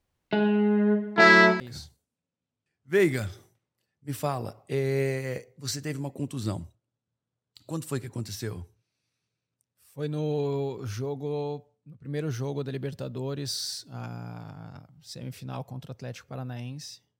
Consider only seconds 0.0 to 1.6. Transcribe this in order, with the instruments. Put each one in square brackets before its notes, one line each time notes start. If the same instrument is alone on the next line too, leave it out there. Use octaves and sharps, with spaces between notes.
[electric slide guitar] G#3
[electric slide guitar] F#3 A3 [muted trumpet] E4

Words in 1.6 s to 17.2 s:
É isso. Veiga, me fala, é, você teve uma contusão. Quando foi que aconteceu? Foi no jogo, no primeiro jogo da Libertadores, a semifinal contra o Atlético Paranaense,